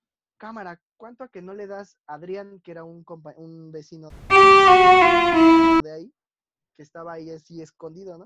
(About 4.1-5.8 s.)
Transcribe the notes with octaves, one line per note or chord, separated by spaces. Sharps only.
G4
F#4
F4
E4